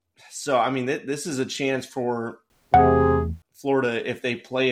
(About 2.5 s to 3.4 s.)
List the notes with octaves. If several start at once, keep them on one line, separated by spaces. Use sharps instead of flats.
E2 C3 A3 G#4 F#5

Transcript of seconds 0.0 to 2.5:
so I mean, th- this is a chance for